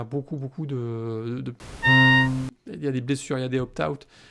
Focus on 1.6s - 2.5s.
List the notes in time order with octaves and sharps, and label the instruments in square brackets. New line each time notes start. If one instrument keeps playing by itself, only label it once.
[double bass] C3 [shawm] A#5